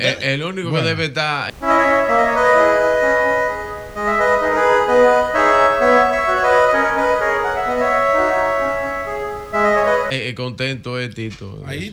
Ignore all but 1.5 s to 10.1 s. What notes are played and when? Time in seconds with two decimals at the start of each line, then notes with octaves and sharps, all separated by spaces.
1.62 C#4 E4 E5
1.70 D#5
1.77 C#5 E5
2.08 A#3 E5
2.17 D#5
2.26 C#5
2.35 B4 D#5
2.55 E4 G#4
3.02 C#4
3.49 G#4
3.95 G#3 D#5
4.07 E5
4.20 B4 D#5
4.41 D#4 G#4 B4
4.49 A#4
4.56 G#4 B4
4.88 B3 B4 D#5
5.34 D#4 G#4 C#5 E5
5.81 B3 C#5 E5
6.12 C#5 E5
6.28 F#4
6.36 C#5
6.43 B4 D#5
6.68 D#5
6.73 C#4 A#4 C#5
6.97 B4 D#5
7.20 G#4 A#4 C#5
7.44 F#5
7.56 E5
7.66 B3 D#5
7.80 C#5 E5
8.14 D#4 F#4
8.60 C#4
9.06 G#4
9.53 G#3 E5
9.64 D#5
9.76 C#5
9.86 B4 D#5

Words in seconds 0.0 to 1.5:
eh, el único Bueno. que debe estar